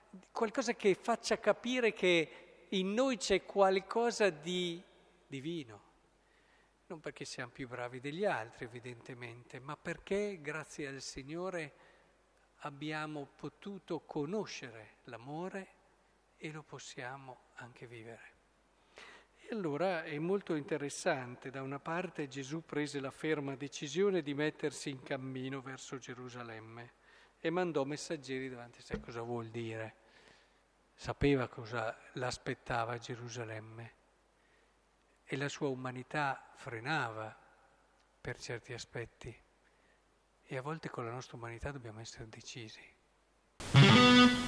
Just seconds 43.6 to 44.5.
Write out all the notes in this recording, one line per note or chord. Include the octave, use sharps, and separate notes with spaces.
C#3
G3
A2
B3